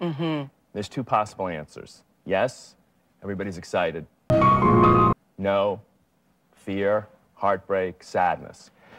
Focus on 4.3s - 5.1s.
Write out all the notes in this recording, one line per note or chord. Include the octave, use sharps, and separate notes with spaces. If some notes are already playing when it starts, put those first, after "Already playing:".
Already playing: C2 D#5
C#6
A#2 F3 G#3 C6
D#6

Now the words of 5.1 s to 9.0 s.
no, fear, heartbreak, sadness.